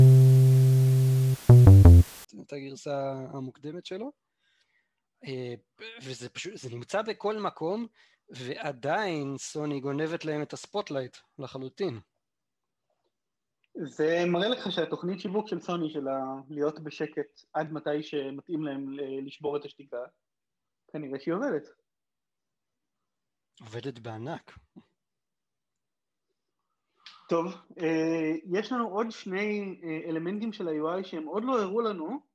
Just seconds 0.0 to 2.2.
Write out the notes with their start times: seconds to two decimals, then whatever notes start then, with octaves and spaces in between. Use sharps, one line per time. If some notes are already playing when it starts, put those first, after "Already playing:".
Already playing: C3
1.49 B2
1.67 G2
1.85 F2